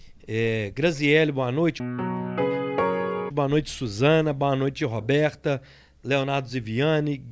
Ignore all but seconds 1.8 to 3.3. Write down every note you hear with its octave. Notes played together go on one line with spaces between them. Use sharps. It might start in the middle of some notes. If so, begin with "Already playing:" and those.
Already playing: B2
F#3
C#3 G#4 B4
F#3 A#4 C#5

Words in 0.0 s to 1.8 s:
É, Graziele, boa noite.